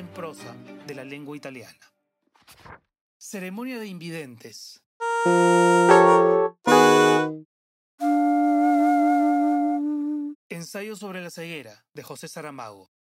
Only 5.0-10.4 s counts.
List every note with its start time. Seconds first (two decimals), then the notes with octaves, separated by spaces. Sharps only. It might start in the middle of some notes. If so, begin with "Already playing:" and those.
5.01 A#4
5.26 F3
5.89 G4 A4 C#5
6.67 D#3 B3 F#4 G#4 B4
8.01 D4 F5